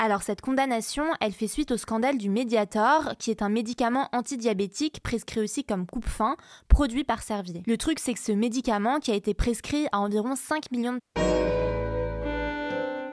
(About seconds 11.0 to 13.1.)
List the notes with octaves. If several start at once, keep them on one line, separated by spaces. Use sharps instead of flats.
G#1 E2 F#3 D#4 F#4 A#4
A1 B4
D4
C4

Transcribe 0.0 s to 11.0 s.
Alors cette condamnation, elle fait suite au scandale du Mediator, qui est un médicament antidiabétique prescrit aussi comme coupe-faim, produit par Servier. Le truc c'est que ce médicament, qui a été prescrit à environ 5 millions de